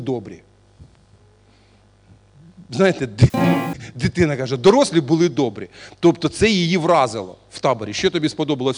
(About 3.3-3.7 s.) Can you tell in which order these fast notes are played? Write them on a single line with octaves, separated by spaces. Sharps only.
C4 F3 C#4 E3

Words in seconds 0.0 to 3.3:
добрі. Знаєте,